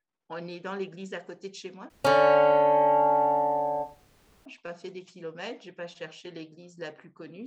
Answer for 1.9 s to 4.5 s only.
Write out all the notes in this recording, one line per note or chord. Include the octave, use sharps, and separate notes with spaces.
D3 C#4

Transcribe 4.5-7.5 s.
Je n'ai pas fait des kilomètres, je n'ai pas cherché l'église la plus connue.